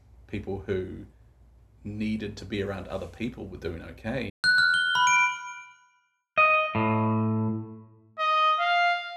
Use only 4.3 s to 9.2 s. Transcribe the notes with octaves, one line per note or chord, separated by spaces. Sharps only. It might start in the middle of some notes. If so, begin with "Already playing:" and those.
F#6
F6
G7
B5
D7
D#5
A2
D#5
F5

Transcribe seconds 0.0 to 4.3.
people who needed to be around other people were doing okay.